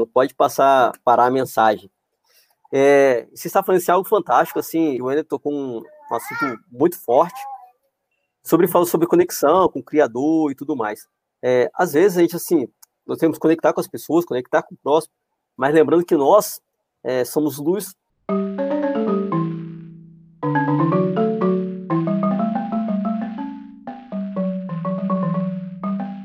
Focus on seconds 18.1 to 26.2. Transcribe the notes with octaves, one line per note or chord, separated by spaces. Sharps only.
G3 G4
C#4 C#5
D4 D5
C#4 C#5
A3 A4
G3 G4
E3 E4
D3 D4
C#4
D3 D4
E3 E4
F#3 F#4
A3 A4
F#3 F#4
E3 E4
G3
G3
B3
A3
B3
A3
G3
A3
B3
C#4
B3
G3
F#3
E3
F#3
G3
F#3
E3
F#3
G3
B3